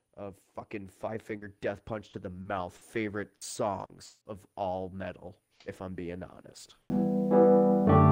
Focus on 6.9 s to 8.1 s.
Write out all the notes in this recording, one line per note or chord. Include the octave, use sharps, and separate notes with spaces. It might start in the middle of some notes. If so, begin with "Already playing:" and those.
Already playing: E3 G3 B3
E3 G3 B3
F#2 D3 A3 D4 G4